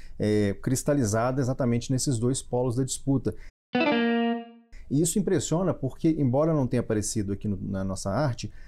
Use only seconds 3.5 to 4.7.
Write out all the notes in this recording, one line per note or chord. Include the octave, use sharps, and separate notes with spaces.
B3
E4
D4
A#3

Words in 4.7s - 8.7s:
E isso impressiona porque, embora não tenha aparecido aqui no, na nossa arte,